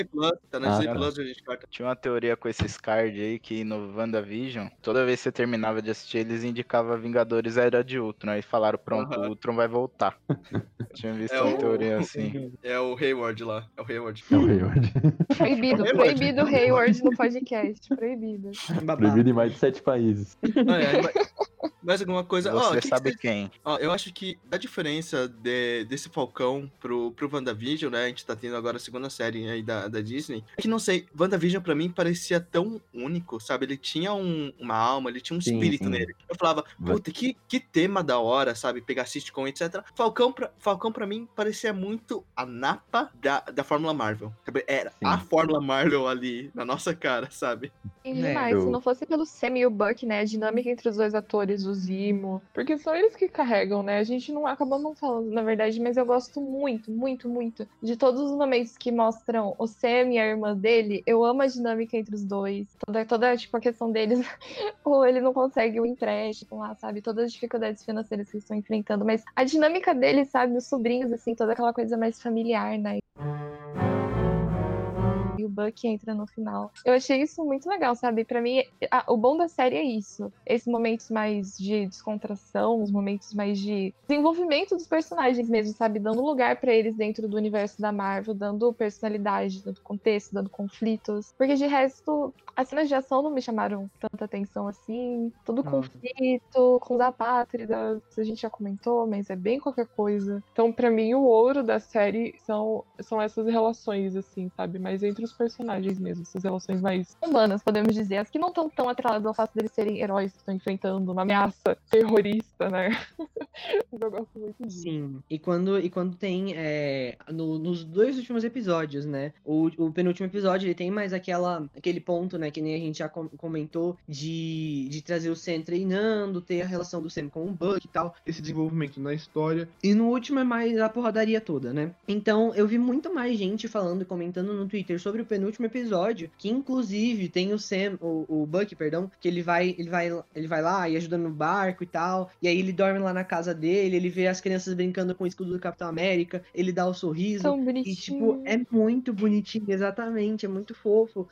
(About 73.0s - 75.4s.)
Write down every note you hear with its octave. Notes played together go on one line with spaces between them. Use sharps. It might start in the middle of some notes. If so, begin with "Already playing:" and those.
D3
G#2 C3 D#3 F#3 G#3 C4
A#1 D#2 E3 F#3 A3
G#2 D#3 F3 F#3
A1 A#2 E3 F#3 G3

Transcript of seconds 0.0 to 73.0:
Plus, tá na Ah, Disney. Plus, Carter. Tinha uma teoria com esses cards aí que no WandaVision, toda vez que você terminava de assistir, eles indicavam Vingadores Era de Ultron. Aí falaram, pronto, o Ultron vai voltar. Tinha visto É uma o- teoria assim. É o Hayward lá, é o Hayward. É o Hayward. Proibido, Hayward. proibido Hayward no podcast. Proibido. Proibido em mais de sete países. Ah, é, mas- Mais alguma coisa? Você o que que sabe você- quem? Ó, eu acho que a diferença de- desse Falcão pro, pro WandaVision, né? A gente tá tendo agora a segunda série aí da, da Disney. É que não sei, WandaVision pra mim parecia tão único, sabe? Ele tinha um- uma alma, ele tinha um Sim, espírito sim. nele. Eu falava, puta, que, que tema da hora, sabe? Pegar sitcom, etc. Falcão pra, Falcão pra mim parecia muito a napa da, da Fórmula Marvel. sabe? Era Sim. a Fórmula Marvel ali na nossa cara, sabe? E É, demais, eu- se não fosse pelo Sam e o Buck, né? A dinâmica entre os dois atores, o Zimo. Porque são eles que carregam, né? A gente não acabou não falando, na verdade, mas eu gosto muito, muito, muito de todos os momentos que mostram o Sam e a irmã dele. Eu amo a dinâmica entre os dois. Toda, toda tipo, a questão deles. ou ele não consegue o empréstimo lá, sabe? Todas as dificuldades financeiras que eles estão enfrentando. Mas a dinâmica deles, sabe? Os sobrinhos, assim, toda aquela coisa mais familiar, né?